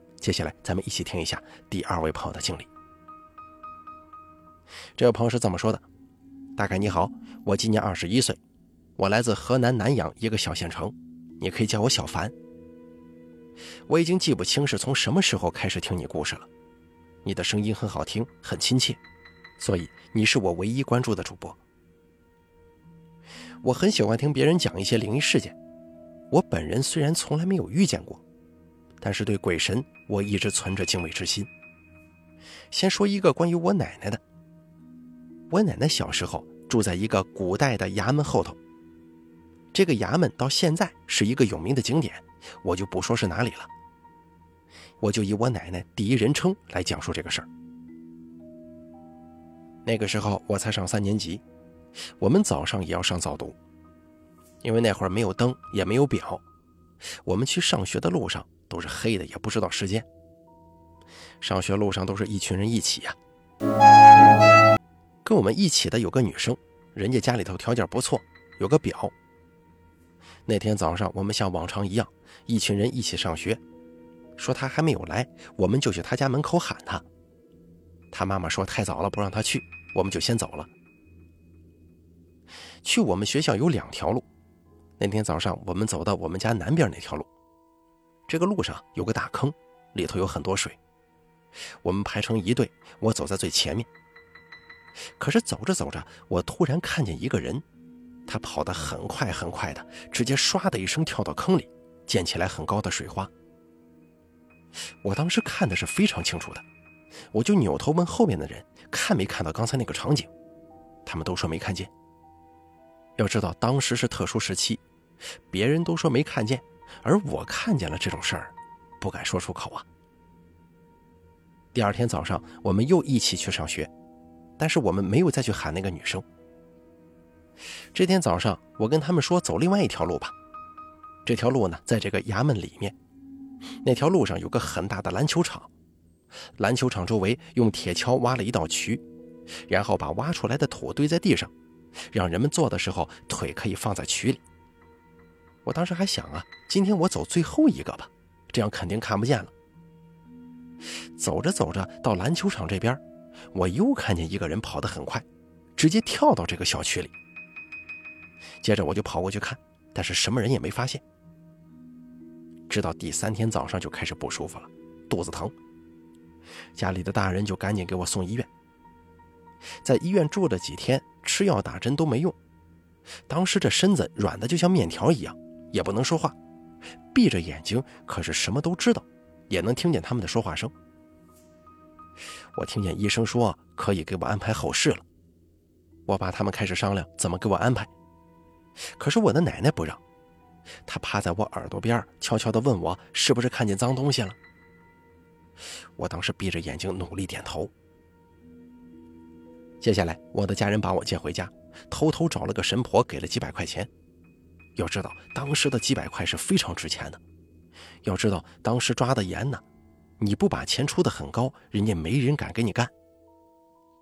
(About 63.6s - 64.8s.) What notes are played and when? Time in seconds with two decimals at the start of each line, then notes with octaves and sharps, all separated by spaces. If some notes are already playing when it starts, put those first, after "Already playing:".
Already playing: A2 G#3 C#4 E4
63.80 G#5
64.16 A2 G#3 C#4 E4
64.39 E5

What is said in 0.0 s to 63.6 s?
接下来咱们一起听一下第二位朋友的经历。这位朋友是这么说的：“大概你好，我今年二十一岁。”我来自河南南阳一个小县城，你可以叫我小凡。我已经记不清是从什么时候开始听你故事了，你的声音很好听，很亲切，所以你是我唯一关注的主播。我很喜欢听别人讲一些灵异事件，我本人虽然从来没有遇见过，但是对鬼神我一直存着敬畏之心。先说一个关于我奶奶的，我奶奶小时候住在一个古代的衙门后头。这个衙门到现在是一个有名的景点，我就不说是哪里了。我就以我奶奶第一人称来讲述这个事儿。那个时候我才上三年级，我们早上也要上早读，因为那会儿没有灯也没有表，我们去上学的路上都是黑的，也不知道时间。上学路上都是一群人一起呀，